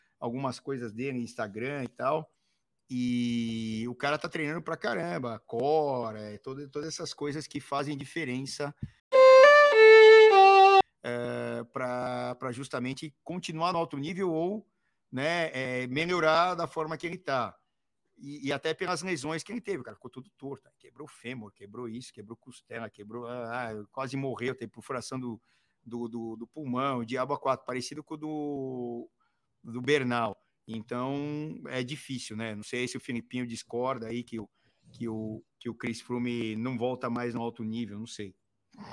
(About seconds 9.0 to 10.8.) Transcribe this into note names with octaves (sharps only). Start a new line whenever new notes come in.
C5
D5
A4
G4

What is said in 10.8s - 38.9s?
é, para justamente continuar no alto nível ou né, é, melhorar da forma que ele está. E, e, até pelas lesões que ele teve, cara ficou tudo torto, quebrou o fêmur, quebrou isso, quebrou costela, quebrou, ah, quase morreu, teve perfuração do, do, do, do pulmão, Diabo 4, parecido com o do, do Bernal. Então é difícil, né? Não sei se o Filipinho discorda aí que o, que o, que o Chris Froome não volta mais no alto nível, não sei.